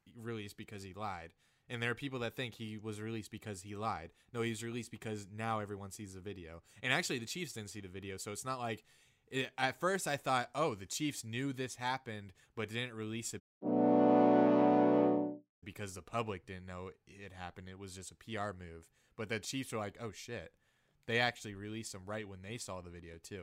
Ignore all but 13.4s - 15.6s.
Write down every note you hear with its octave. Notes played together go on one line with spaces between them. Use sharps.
B2 F#3 A3 B3 D4